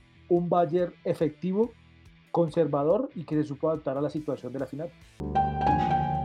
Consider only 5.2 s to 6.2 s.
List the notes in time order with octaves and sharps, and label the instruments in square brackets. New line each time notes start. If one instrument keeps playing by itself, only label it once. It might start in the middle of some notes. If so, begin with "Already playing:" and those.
Already playing: [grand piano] D2 D3 G3
[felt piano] G5
G5
[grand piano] D#2 D3 F3 [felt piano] G#5
[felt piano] G5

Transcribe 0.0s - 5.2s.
un Bayern efectivo, conservador y que se supo adaptar a la situación de la final.